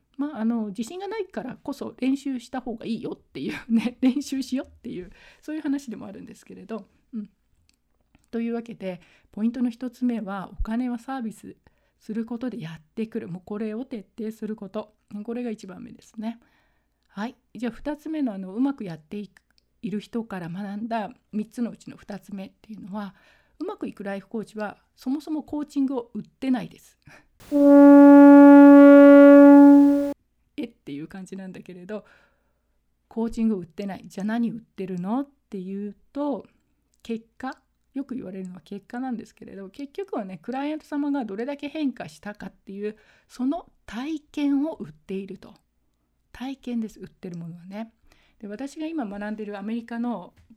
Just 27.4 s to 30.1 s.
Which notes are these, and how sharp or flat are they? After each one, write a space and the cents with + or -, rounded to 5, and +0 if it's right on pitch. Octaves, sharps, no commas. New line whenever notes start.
C#4 +40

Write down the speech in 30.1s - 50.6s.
えっていう感じなんだけれどコーチングを売ってない。じゃあ何売ってるの？っていうと結果よく言われるのは結果なんですけれど結局はねクライアント様がどれだけ変化したかっていうその体験を売っていると。体験です売ってるものはね。で私が今学んでるアメリカの